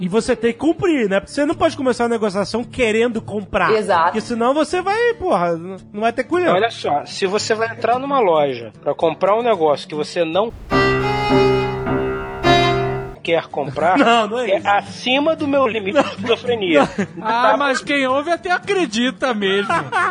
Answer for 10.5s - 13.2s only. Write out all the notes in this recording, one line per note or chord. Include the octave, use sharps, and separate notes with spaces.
C2 C3 G3 G4
G#4
C2 C3 G3
C2 C3 G3
C2 C3 G3 F4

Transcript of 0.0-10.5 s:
E você tem que cumprir, né? Porque você não pode começar a negociação querendo comprar. Exato. Porque senão você vai, porra, não vai ter culhão. Olha só, se você vai entrar numa loja pra comprar um negócio que você não